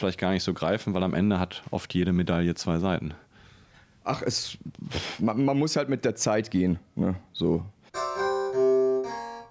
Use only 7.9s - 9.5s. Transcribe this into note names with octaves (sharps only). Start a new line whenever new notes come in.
F#4 C5 D5 E5 F#5 A#5
G3 C5 F#5 G5
C3
A#3 C#4